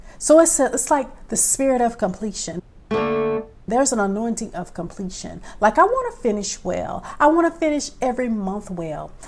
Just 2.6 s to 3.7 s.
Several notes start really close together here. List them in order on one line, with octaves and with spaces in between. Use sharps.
A3 D3 A#3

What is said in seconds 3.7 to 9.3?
There's an anointing of completion. Like I want to finish well. I want to finish every month well.